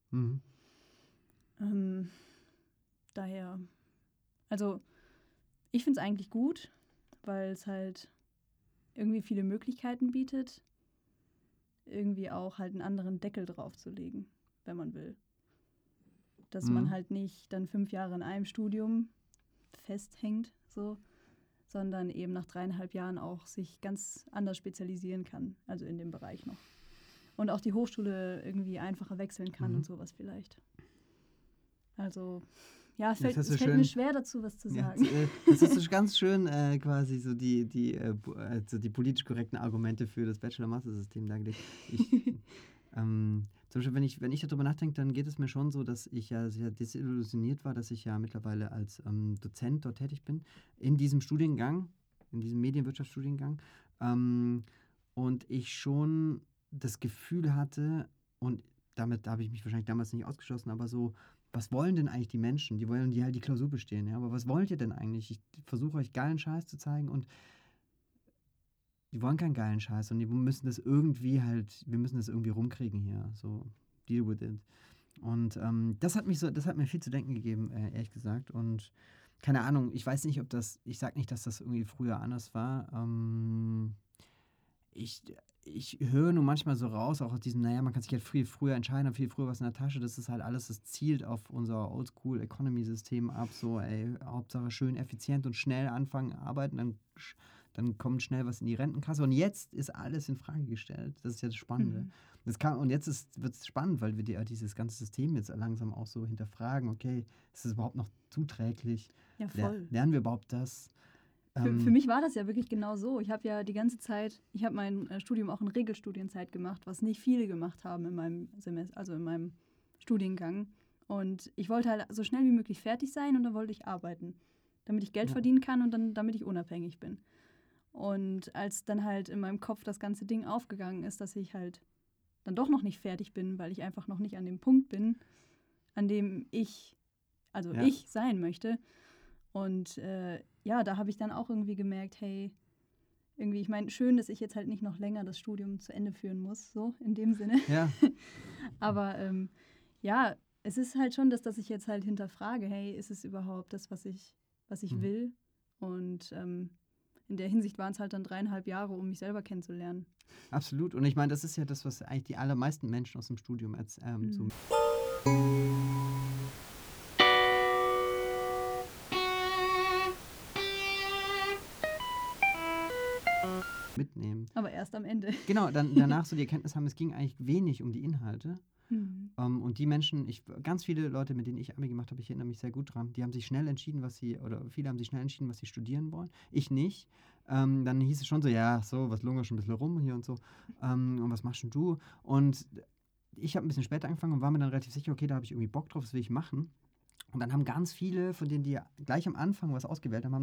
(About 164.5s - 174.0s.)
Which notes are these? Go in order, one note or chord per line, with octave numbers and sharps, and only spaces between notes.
A#4 C5 D5 A5 D#6 F6
C3 C#4 G#4 B5 C#7
F#4 B4 D5
F#4
G4
D#5
B5
G5
E4
B4
F5
F#3
F6